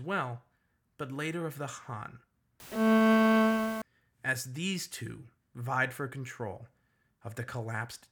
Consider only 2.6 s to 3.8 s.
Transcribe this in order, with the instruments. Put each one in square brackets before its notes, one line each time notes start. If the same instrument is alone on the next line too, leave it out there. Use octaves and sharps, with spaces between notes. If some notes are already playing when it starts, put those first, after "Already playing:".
[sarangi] A3